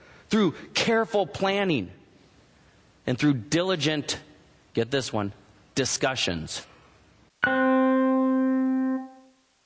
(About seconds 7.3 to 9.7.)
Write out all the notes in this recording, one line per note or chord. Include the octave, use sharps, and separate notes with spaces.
C4 F#6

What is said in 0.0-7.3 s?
through careful planning, and through diligent, get this one, discussions.